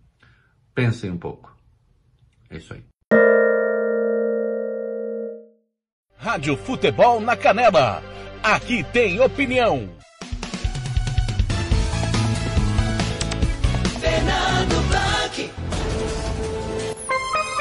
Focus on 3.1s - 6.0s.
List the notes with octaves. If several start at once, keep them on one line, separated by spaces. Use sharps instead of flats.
A3 A#4 C5 D5 D#5 A#6